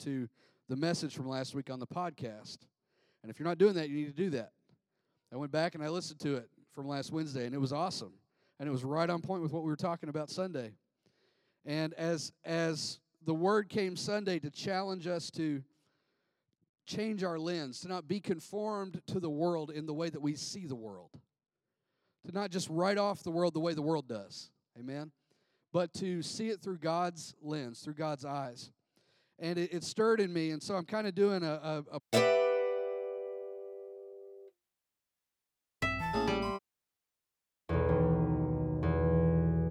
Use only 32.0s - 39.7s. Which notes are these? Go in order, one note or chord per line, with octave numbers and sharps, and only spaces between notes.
G4 B4 C5 D5 E5 F#5
A#1 G2 C4 E5
D1 B1 E3 A5
A1 A2 A3 A#3 C#4 G#4
G3
B5 C6
B1 E2
D#2
E2